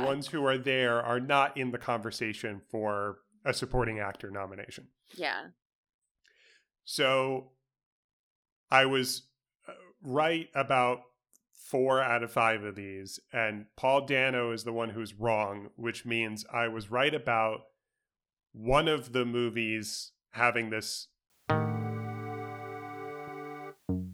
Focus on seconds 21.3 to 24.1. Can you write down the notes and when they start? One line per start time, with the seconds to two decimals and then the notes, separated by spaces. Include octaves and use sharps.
21.50 A2 D3 D#3 A3 G4 F#5
23.89 F#2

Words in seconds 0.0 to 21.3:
the ones who are there are not in the conversation for a supporting actor nomination Yeah. so i was uh, right about four out of five of these and paul dano is the one who's wrong which means i was right about one of the movies having this